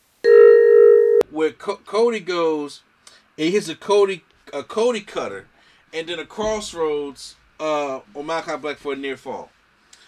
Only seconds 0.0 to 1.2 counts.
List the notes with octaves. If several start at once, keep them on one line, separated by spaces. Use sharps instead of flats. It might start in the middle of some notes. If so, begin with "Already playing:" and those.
G#4 A#4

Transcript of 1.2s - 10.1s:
Where Co- Cody goes, he hits a Cody a Cody cutter, and then a crossroads uh, on Malakai Black for a near fall.